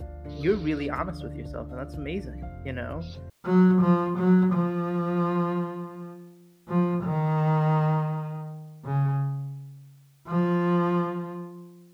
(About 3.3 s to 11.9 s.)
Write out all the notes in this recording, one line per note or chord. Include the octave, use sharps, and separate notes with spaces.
F#3
F3
F#3
F3
F3
D#3
C#3
F3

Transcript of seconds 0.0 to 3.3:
you're really honest with yourself, and that's amazing. You know,